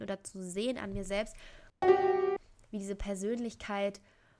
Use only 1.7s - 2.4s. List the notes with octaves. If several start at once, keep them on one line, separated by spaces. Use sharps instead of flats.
F#4
G4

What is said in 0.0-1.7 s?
oder zu sehen an mir selbst,